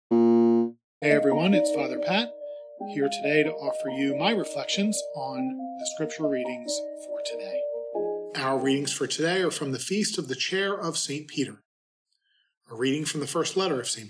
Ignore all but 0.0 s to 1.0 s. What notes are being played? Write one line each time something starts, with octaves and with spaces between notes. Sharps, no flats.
A#2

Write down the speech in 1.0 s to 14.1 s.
Hey everyone, it's Father Pat here today to offer you my reflections on the scripture readings for today. Our readings for today are from the Feast of the Chair of St. Peter. A reading from the first letter of St.